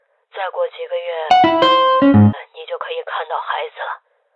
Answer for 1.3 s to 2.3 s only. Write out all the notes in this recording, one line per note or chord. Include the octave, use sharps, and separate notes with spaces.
F#5
E4
C5
C#4
G#2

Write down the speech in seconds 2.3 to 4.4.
你就可以看到孩子了。”